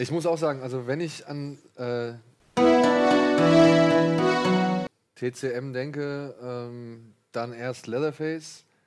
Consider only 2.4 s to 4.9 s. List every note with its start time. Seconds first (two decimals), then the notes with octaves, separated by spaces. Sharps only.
2.56 B3 E4
2.83 D4
2.97 F#4
3.11 D4
3.37 E3 E4
3.64 E3
3.90 E3
4.18 B3 F#4
4.45 F#3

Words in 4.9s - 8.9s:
TCM denke, ähm, dann erst Leatherface,